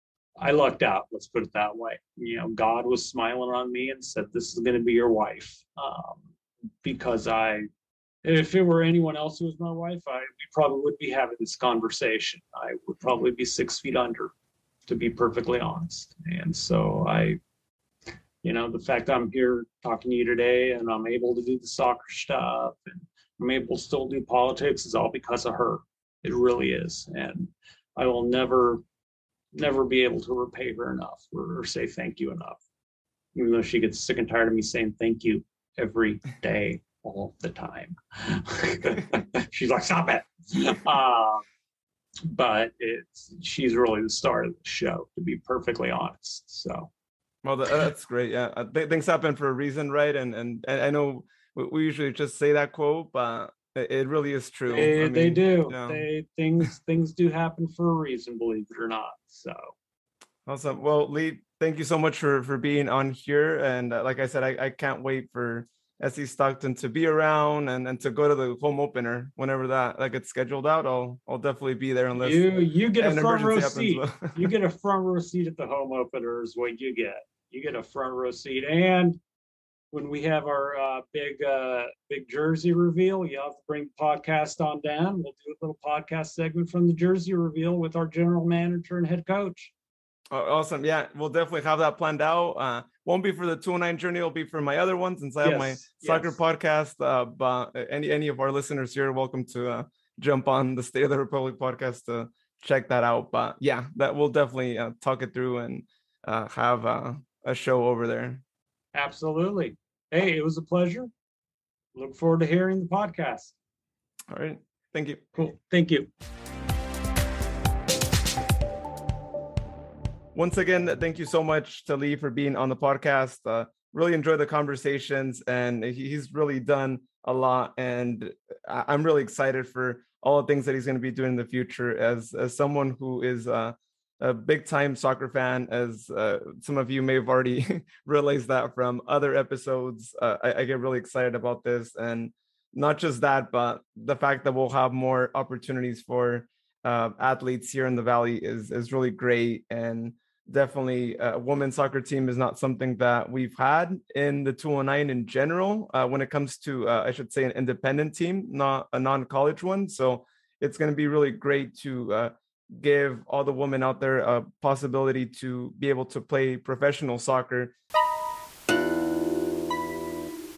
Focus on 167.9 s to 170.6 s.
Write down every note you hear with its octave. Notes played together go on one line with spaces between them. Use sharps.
D#5 A#5 B5
E2 D#4 F4 G4 F#6
B5 B6